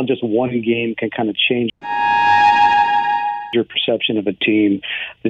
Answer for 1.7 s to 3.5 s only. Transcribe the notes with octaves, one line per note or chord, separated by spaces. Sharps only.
G#5 A#5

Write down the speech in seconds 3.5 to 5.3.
your perception of a team. The